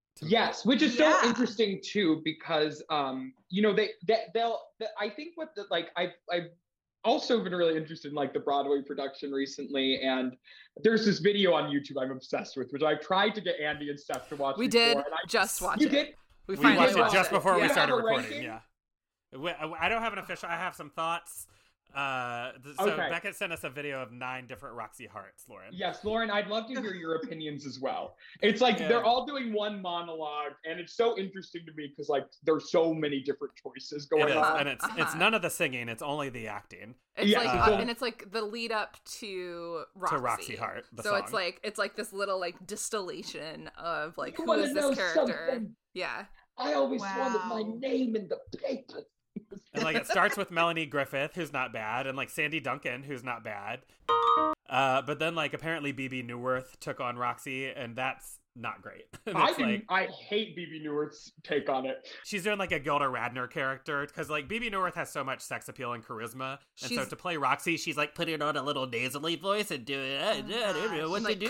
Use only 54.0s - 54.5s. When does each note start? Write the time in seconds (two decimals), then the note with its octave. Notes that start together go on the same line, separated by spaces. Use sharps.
54.09 A#4 C6 D#6
54.23 D6
54.27 C6 D#6
54.37 D#4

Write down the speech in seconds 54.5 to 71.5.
Uh, but then like apparently Bebe Neuwirth took on Roxie, and that's not great. I it's like I hate Bebe Neuwirth's take on it. she's doing like a Gilda Radner character because like Bebe Neuwirth has so much sex appeal and charisma, and so She's- to play Roxie, she's like putting on a little nasally voice and doing I, I don't what and to like do.